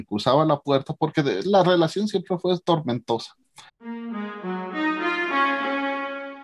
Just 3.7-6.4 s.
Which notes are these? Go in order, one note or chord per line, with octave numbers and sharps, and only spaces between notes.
A#3
G#3
F#3
D#4
F4
C#4
C#4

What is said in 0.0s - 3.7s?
si cruzaba la puerta, porque la relación siempre fue tormentosa.